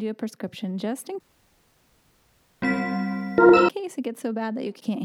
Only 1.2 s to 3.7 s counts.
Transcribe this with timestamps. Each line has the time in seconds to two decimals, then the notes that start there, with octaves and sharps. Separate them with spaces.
2.62 G3 C4 B6
3.38 F4 A#4
3.54 F4 C5 E6 E7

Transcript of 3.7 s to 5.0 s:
case it gets so bad that you can't